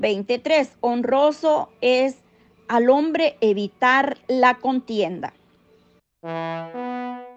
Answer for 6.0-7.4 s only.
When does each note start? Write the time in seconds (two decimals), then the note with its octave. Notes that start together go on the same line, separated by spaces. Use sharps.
6.24 E3
6.74 B3